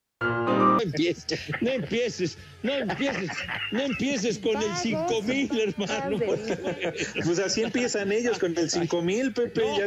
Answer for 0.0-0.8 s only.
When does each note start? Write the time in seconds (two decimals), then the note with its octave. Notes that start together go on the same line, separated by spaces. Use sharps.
0.21 A#2 F6
0.46 G3 C4 D#4 D#6
0.60 D6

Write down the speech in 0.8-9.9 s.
empieces, no empieces, no empieces, no empieces con el cinco mil, hermano. Pues así empiezan ellos con el 5000, Pepe, No, ya